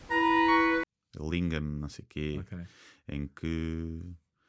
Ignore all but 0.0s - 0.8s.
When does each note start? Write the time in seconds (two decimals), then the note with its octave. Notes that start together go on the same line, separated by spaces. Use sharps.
0.11 E4 B4 A#5
0.48 C#6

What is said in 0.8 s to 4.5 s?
Lingam, não sei o quê, Ok. em que